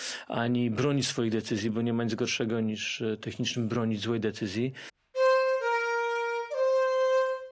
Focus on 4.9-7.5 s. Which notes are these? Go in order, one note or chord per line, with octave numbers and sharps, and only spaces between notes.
C5
A#4
D5
C5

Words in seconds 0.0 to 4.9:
ani bronić swoich decyzji, bo nie ma nic gorszego niż technicznym bronić złej decyzji.